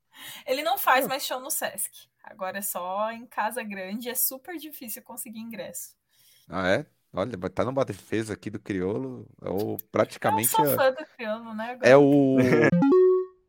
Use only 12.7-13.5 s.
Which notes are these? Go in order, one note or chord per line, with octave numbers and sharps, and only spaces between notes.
F3
C#4
F#4